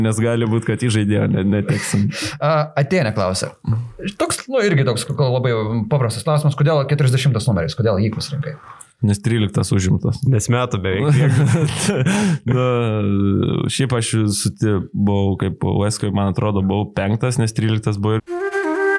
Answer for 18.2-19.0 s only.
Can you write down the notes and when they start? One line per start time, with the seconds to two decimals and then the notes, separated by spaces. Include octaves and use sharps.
18.28 F4
18.41 G4
18.52 G4
18.64 D#4
18.77 G4